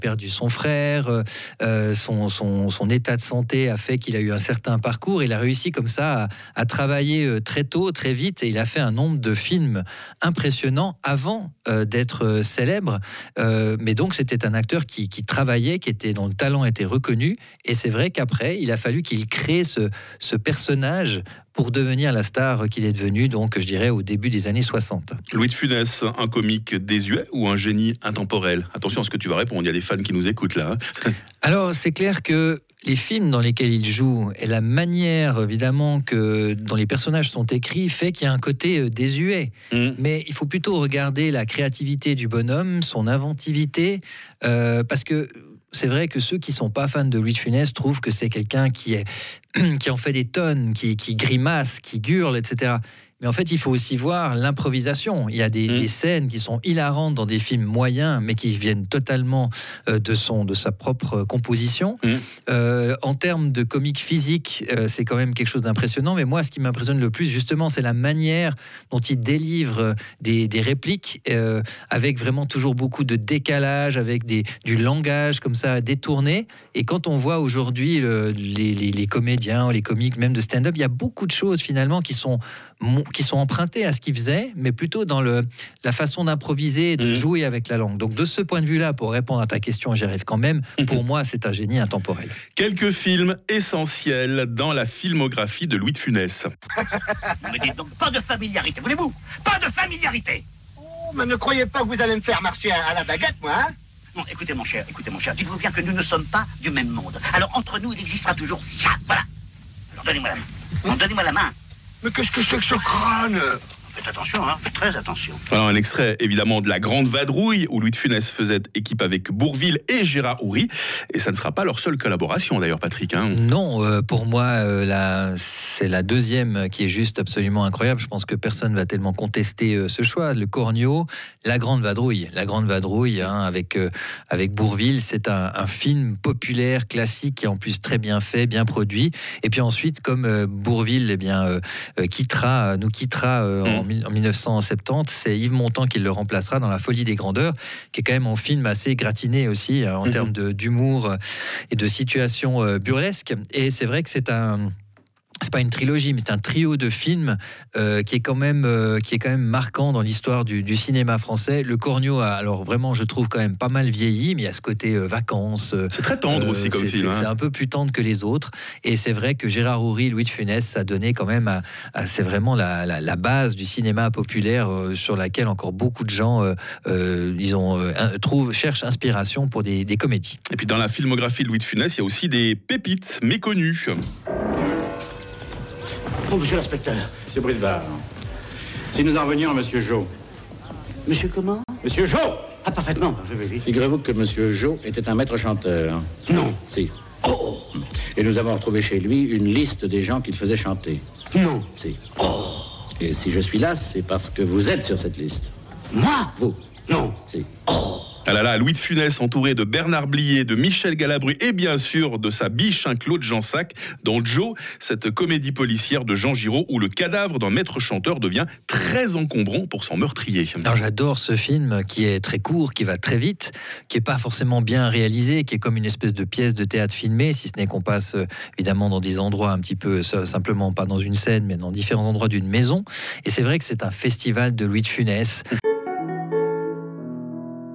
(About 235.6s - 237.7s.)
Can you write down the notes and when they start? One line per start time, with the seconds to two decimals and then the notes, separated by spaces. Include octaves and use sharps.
235.64 C#4 A4
235.87 F#4
235.98 E3
236.08 F#4
236.32 C#4 A4
236.64 E3
236.98 B2
237.31 E4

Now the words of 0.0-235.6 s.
perdu son frère, euh, euh, son, état de santé a fait qu'il a eu un certain parcours. Il a réussi comme ça à, travailler très tôt, très vite, et il a fait un nombre de films impressionnants avant d'être célèbre. Mais donc c'était un acteur qui, travaillait, qui était dont le talent était reconnu. Et c'est vrai qu'après, il a fallu qu'il crée ce personnage pour devenir la star qu'il est devenu, donc je dirais au début des années 60. Louis de Funès, un comique désuet ou un génie intemporel? Attention à ce que tu vas répondre, il y a des fans qui nous écoutent là. hein. Alors, c'est clair que les films dans lesquels il joue et la manière, évidemment, que dont les personnages sont écrits fait qu'il y a un côté euh, désuet. Mm. Mais il faut plutôt regarder la créativité du bonhomme, son inventivité, euh, parce que c'est vrai que ceux qui sont pas fans de Louis Funès trouvent que c'est quelqu'un qui est qui en fait des tonnes, qui, qui grimace, qui gurle, etc. Mais en fait, il faut aussi voir l'improvisation. Il y a des, Mm. des scènes qui sont hilarantes dans des films moyens, mais qui viennent totalement euh, de, son, de sa propre composition. Mm. Euh, en termes de comique physique, euh, c'est quand même quelque chose d'impressionnant. Mais moi, ce qui m'impressionne le plus, justement, c'est la manière dont il délivre euh, des, des répliques euh, avec vraiment toujours beaucoup de décalage, avec des, du langage comme ça détourné. Et quand on voit aujourd'hui le- les, les- les comédiens, les comiques, même de stand-up, il y a beaucoup de choses finalement qui sont, qui sont empruntées à ce qu'il faisait, mais plutôt dans le, la façon d'improviser et de Mhm. jouer avec la langue. Donc de ce point de vue-là, pour répondre à ta question, j'y arrive quand même, pour moi, c'est un génie intemporel. Quelques films essentiels dans la filmographie de Louis de Funès. Vous me dites donc pas de familiarité, voulez-vous? Pas de familiarité Oh, mais ne croyez pas que vous allez me faire marcher à, à la baguette, moi, hein? Non, écoutez mon cher, écoutez mon cher, dites-vous bien que nous ne sommes pas du même monde. Alors entre nous, il existera toujours ça, voilà. Alors donnez-moi la main. Donnez-moi la main. Mais qu'est-ce que c'est que ce crâne? Faites attention, hein, faites très attention. Alors un extrait évidemment de La Grande Vadrouille où Louis de Funès faisait équipe avec Bourville et Gérard Houry. Et ça ne sera pas leur seule collaboration d'ailleurs Patrick. hein. Non, euh, pour moi, euh, la- c'est la deuxième qui est juste absolument incroyable. Je pense que personne va tellement contester euh, ce choix. Le Cornio, La Grande Vadrouille. La Grande Vadrouille, hein, avec, euh, avec Bourville, c'est un, un film populaire, classique, et en plus très bien fait, bien produit. Et puis ensuite, comme euh, Bourville eh bien, quittera, nous quittera euh, en, mille- en 1970, c'est Yves Montand qui le remplacera dans La Folie des Grandeurs, qui est quand même un film assez gratiné aussi, euh, en Mhm. termes d'humour euh, et de situation euh, burlesque. Et c'est vrai que c'est un c'est pas une trilogie, mais c'est un trio de films euh, qui est quand même euh, qui est quand même marquant dans l'histoire du, du cinéma français. Le Cornio, a, alors vraiment, je trouve quand même pas mal vieilli, mais il y a ce côté euh, vacances. C'est très tendre aussi comme film. c'est- C'est hein. un peu plus tendre que les autres. Et c'est vrai que Gérard Houry, Louis de Funès, ça donnait quand même à, à- c'est vraiment la, la- la base du cinéma populaire sur laquelle encore beaucoup de gens ils ont, un- trouvent, cherchent inspiration pour des, des comédies. Et puis dans la filmographie de Louis de Funès, il y a aussi des pépites méconnues. Oh, monsieur l'inspecteur. Monsieur Brisbard, si nous en revenions à Monsieur Jo. Monsieur comment? Monsieur Jo Ah, parfaitement. Oui. Figurez-vous que Monsieur Jo était un maître chanteur. Non. Si. Oh, Et nous avons retrouvé chez lui une liste des gens qu'il faisait chanter. non. Si. Et si je suis là, c'est parce que vous êtes sur cette liste. Moi? Vous. Non. Si. Ah là là, Louis de Funès entouré de Bernard Blier, de Michel Galabru et bien sûr de sa biche, un Claude Jansac, dans Joe, cette comédie policière de Jean Giraud où le cadavre d'un maître chanteur devient très encombrant pour son meurtrier. J'adore ce film qui est très court, qui va très vite, qui est pas forcément bien réalisé, qui est comme une espèce de pièce de théâtre filmée, si ce n'est qu'on passe euh, évidemment dans des endroits un petit peu simplement pas dans une scène, mais dans différents endroits d'une maison. Et c'est vrai que c'est un festival de Louis de Funès